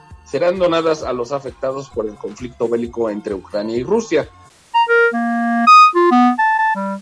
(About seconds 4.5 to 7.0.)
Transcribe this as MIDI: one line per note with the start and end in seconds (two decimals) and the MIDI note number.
4.74 4.83 82
4.89 5.07 70
5.14 5.67 58
5.67 5.87 87
5.95 6.07 65
6.11 6.30 59
6.39 6.55 81
6.59 6.75 81
6.75 6.95 55